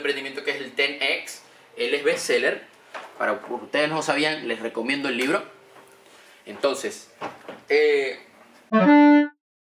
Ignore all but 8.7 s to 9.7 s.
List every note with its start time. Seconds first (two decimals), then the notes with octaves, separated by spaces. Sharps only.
8.73 A3
8.79 F#3
8.85 D4